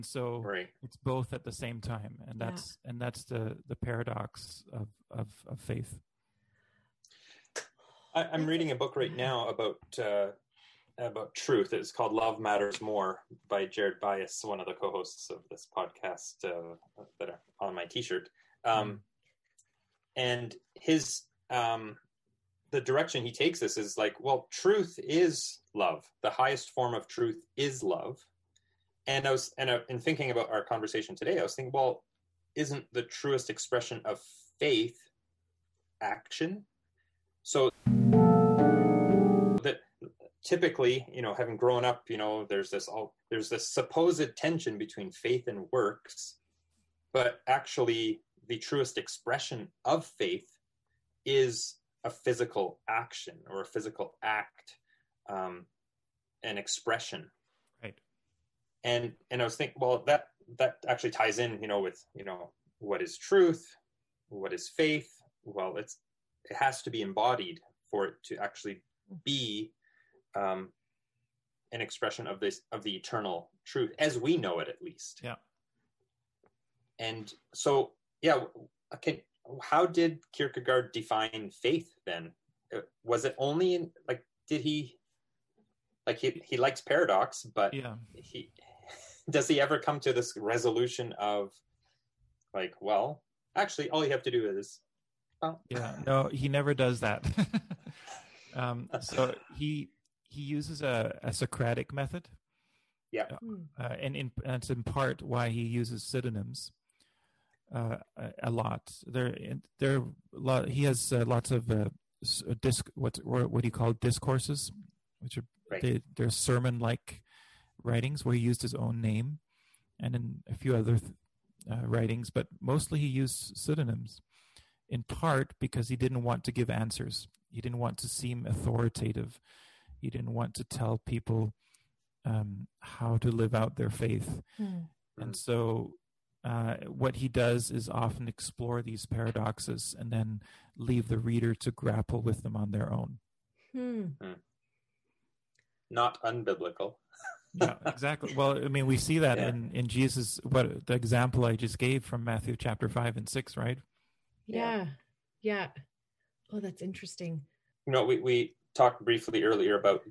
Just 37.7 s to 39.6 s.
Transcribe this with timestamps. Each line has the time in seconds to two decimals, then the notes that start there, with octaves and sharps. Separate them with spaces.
37.86 B2 D3 G3 A#3
38.13 F3 B3 A4 F5 F#5
38.58 D4 D#4 G#4 D5 F#5
39.09 G3 G4 G#4